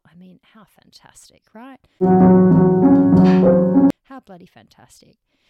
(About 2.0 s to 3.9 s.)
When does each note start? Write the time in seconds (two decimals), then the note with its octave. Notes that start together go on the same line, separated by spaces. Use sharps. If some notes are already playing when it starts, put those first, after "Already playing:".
Already playing: F#3 F#4
2.20 F#3
2.51 F#3
2.82 C#4
3.12 F#3
3.43 C5
3.74 C#4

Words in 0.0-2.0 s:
I mean, how fantastic, right?